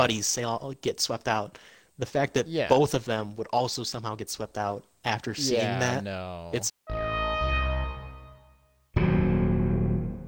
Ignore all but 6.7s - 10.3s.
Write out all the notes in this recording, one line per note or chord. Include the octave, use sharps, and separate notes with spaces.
A1 D#5
C2
D#1 D#2 G#2 F#3